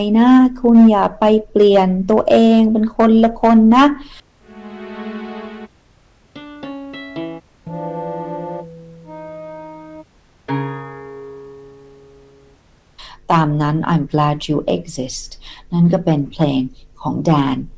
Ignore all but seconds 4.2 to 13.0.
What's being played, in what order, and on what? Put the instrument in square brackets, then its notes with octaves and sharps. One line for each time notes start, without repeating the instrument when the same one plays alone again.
[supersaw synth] G#3 A3 F#4
[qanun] D4
C#4
E5
E3
[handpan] E3 [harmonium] F3 D4
[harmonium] D#4
[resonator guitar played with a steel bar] C#3 G#4 A#4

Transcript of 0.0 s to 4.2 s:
นะคุณอย่าไปเปลี่ยนตัวเองเป็นคนละคนนะ